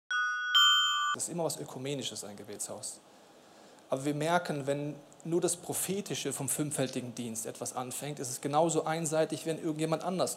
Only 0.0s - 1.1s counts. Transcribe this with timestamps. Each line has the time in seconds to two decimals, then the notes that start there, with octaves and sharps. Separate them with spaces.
0.11 D#6 F#6
0.55 D6 F6 G7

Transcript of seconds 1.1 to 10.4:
Es ist immer was Ökumenisches, ein Gebetshaus. Aber wir merken, wenn nur das Prophetische vom fünffältigen Dienst etwas anfängt, ist es genauso einseitig, wenn irgendjemand anders